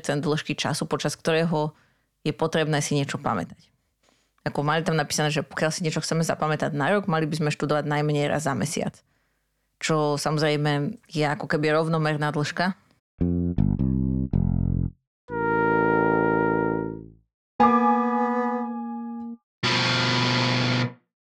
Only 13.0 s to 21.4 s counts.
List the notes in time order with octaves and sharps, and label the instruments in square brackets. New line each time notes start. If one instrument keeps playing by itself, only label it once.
[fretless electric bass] F2
G1
C2
F1
[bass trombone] A1 [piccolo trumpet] A#4
[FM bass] A#3 [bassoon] B3 [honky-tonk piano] G#5 D6
[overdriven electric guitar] B2 F3